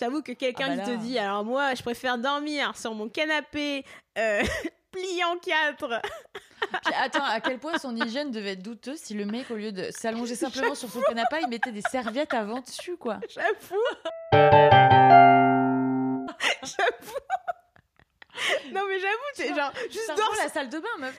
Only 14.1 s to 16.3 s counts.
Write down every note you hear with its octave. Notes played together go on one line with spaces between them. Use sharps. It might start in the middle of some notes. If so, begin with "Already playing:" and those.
Already playing: E5
D3 G5
D3 A5
C3 G5
C3 G5
F5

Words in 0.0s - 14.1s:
t'avoue que quelqu'un ah bah qui te dit alors moi je préfère dormir sur mon canapé. Plié en quatre. Puis attends, à quel point son hygiène devait être douteuse si le mec, au lieu de s'allonger simplement sur son canapé, il mettait des serviettes avant dessus, quoi. J'avoue,